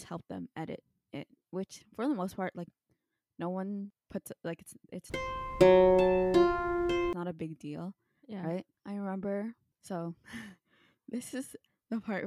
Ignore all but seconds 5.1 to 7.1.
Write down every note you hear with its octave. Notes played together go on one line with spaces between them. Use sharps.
C5
F#3
A5
F4
C5